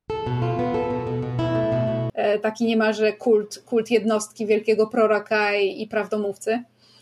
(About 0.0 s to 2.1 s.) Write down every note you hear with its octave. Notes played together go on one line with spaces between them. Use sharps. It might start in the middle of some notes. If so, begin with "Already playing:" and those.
A4
B2
F4
B3
A4
B2
B2
B2
E4
A3
B2
B2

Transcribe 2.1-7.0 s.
taki niemalże kult, kult jednostki wielkiego proroka i, i prawdomówcy.